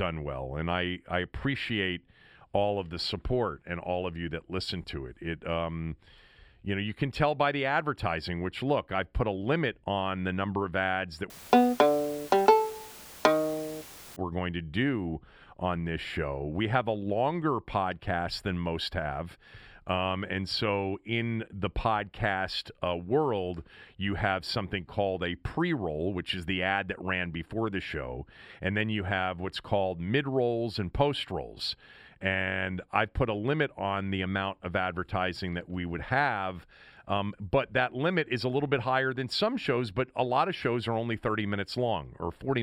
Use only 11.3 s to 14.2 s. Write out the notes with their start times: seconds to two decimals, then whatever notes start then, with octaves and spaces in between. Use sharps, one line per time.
11.53 B3
11.80 D3
12.32 G3
12.48 A4
13.25 D#3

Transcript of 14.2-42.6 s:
we're going to do on this show. We have a longer podcast than most have. Um, and so, in the podcast uh, world, you have something called a pre roll, which is the ad that ran before the show. And then you have what's called mid rolls and post rolls. And I put a limit on the amount of advertising that we would have. Um, but that limit is a little bit higher than some shows, but a lot of shows are only 30 minutes long or 40